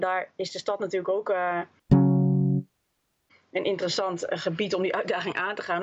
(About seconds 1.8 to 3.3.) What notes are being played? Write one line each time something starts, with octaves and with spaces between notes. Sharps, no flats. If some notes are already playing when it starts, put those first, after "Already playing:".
C#3 F#3 C#4